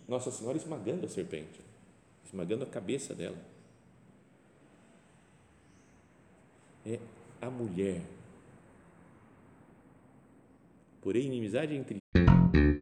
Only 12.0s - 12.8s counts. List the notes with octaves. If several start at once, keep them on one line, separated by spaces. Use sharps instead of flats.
F2
F1
D2